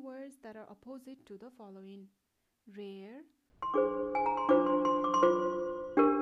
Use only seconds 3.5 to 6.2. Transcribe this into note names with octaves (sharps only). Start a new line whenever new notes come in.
C6
D4 G#4 C5 D6
G#5
A#5
C6
D4 F4 C5 D6
C6
C6
D6
C6
F4 C5 D6
D4 G4 A#4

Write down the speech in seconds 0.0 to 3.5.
words that are opposite to the following rare,